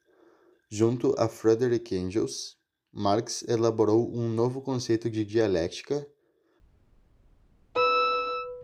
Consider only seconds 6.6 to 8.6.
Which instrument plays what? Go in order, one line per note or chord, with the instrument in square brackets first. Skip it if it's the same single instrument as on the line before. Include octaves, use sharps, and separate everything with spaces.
[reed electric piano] B4 [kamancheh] E6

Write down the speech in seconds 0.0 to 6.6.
Junto a Frederick Engels, Marx elaborou um novo conceito de dialética